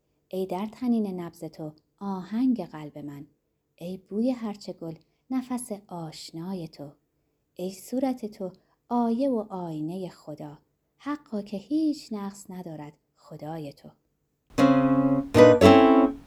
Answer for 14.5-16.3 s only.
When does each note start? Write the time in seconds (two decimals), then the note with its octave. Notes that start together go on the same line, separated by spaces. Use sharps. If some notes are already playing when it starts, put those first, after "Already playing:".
14.58 C#3 C4 C#4
15.34 A#2 D4 D#4 B4
15.61 C4 C#4 E4 A4 C#5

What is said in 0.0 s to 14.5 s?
ای در تنین نبز تو آهنگ قلب من. ای بوی هرچه گل نفس آشنای تو. ای صورت تو آیه و آینه خدا. حقا که هیچ نقص ندارد خدای تو.